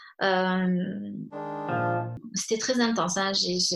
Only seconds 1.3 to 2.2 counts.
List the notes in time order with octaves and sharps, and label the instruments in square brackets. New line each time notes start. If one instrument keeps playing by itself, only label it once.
[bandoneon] D#3 G#3 D4
[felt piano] A#2 [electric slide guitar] F3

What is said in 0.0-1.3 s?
Euh,